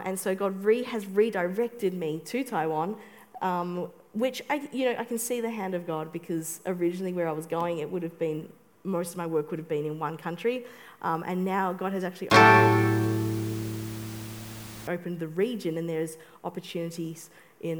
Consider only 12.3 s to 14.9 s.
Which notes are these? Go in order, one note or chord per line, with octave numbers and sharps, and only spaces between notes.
A2 F#3 G4 A4